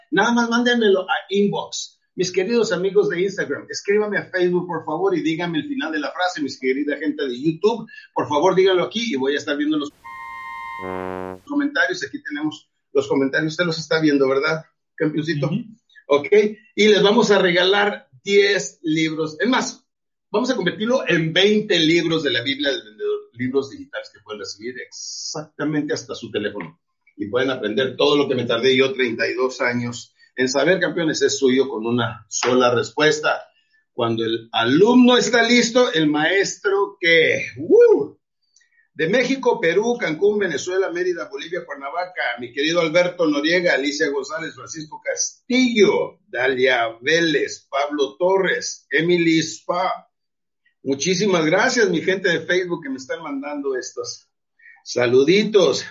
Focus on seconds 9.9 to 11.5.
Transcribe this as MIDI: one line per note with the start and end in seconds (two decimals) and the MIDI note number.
10.05 11.18 82
10.05 11.18 84
10.81 11.32 42